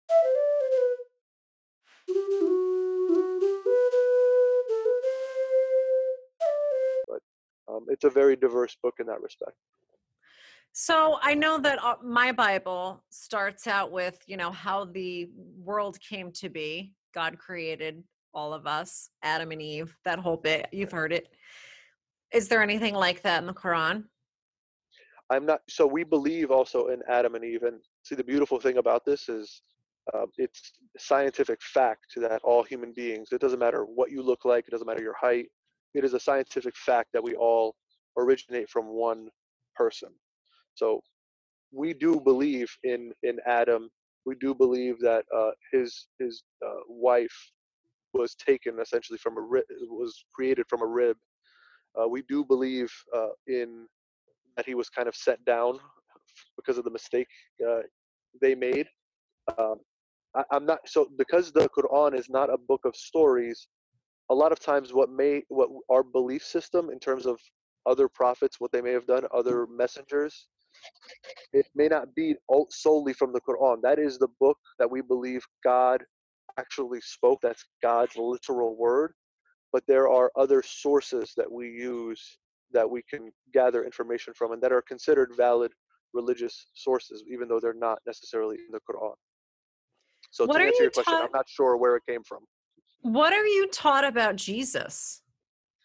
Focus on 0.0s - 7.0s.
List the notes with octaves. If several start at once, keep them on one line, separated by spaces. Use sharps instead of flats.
E5
C5
D5
C5
C5
B4
F#4
G4
G4
E4
F#4
E4
F#4
G4
B4
B4
A4
B4
C5
E5
D5
C5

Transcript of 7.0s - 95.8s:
But um, it's a very diverse book in that respect. So I know that uh, my Bible starts out with, you know, how the world came to be. God created all of us, Adam and Eve, that whole bit. You've heard it. Is there anything like that in the Quran? I'm not. So we believe also in Adam and Eve. And see, the beautiful thing about this is uh, it's scientific fact that all human beings, it doesn't matter what you look like, it doesn't matter your height, it is a scientific fact that we all originate from one person. So we do believe in in Adam. We do believe that uh, his his uh, wife was taken essentially from a rib, was created from a rib. Uh, we do believe uh, in that he was kind of set down because of the mistake uh, they made. Um, I, am not so because the Quran is not a book of stories. A lot of times, what may what our belief system in terms of other prophets, what they may have done, other messengers, it may not be solely from the Quran. That is the book that we believe God actually spoke. That's God's literal word. But there are other sources that we use that we can gather information from and that are considered valid religious sources, even though they're not necessarily in the Quran. So what to answer you your question, ta- I'm not sure where it came from. What are you taught about Jesus?